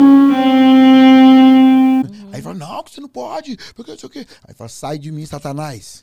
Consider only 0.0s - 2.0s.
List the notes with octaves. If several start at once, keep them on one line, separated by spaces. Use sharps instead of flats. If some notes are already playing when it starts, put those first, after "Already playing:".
Already playing: C#4
C4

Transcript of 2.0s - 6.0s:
Aí ele fala, não, você não pode, porque não sei o quê. Aí fala, sai de mim, Satanás.